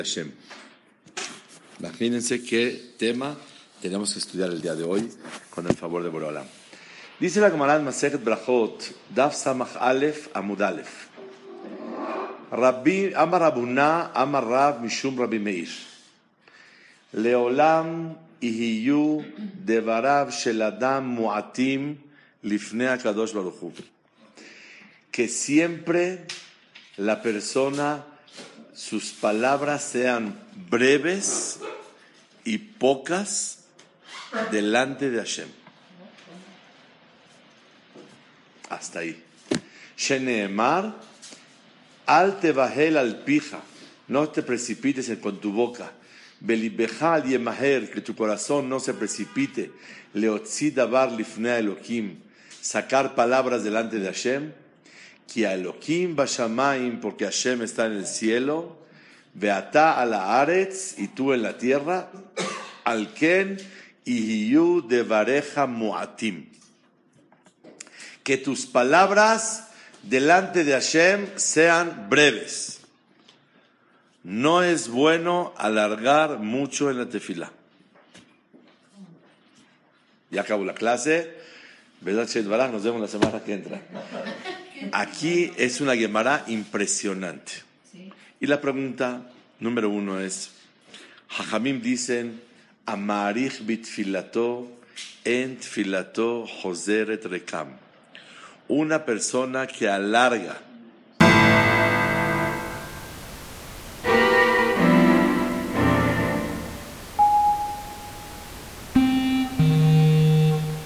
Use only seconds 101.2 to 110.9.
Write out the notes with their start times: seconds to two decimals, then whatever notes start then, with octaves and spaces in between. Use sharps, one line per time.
101.21 G1 A2
104.05 A#3 E4 F#4 G4 A#4 B4
104.74 F3 G3 B3 C4 D4 E4
105.75 E2 A#2 F3 A3 C4 D4
107.19 G#5
108.96 C4
109.59 D#3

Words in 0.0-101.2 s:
Hashem. Imagínense qué tema tenemos que estudiar el día de hoy con el favor de Borolam. Dice la Gemara Masechet Brachot, Daf Samach Aleph Amud Aleph. Rabbi Amar Abuna Amar Rab Mishum Rabbi Meir. Leolam ihiyu devarav shel adam mu'atim lifnei HaKadosh Baruch Hu. Que siempre la persona, sus palabras sean breves y pocas delante de Hashem. Hasta ahí. Sheneemar, al tebahel al pija, no te precipites con tu boca. Belibejal yemaher, que tu corazón no se precipite. Leotzi davar lifnei Elohim, sacar palabras delante de Hashem. Que Elohim bashamayim, porque Hashem está en el cielo. Beata a la aretz, y tú en la tierra. Al ken ihiyu de vareja muatim. Que tus palabras delante de Hashem sean breves. No es bueno alargar mucho en la tefila. Ya acabó la clase. Nos vemos la semana que entra. Aquí es una Gemara impresionante. Y la pregunta número uno es, Jajamim dicen, Amarich bitfilato en filato joseret rekam. Una persona que alarga